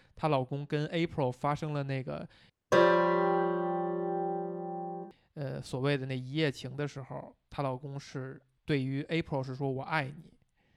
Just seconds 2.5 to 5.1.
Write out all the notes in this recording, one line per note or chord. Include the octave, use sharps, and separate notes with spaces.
F3 G3 G4 C#5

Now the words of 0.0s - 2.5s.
她老公跟 April 发生了那个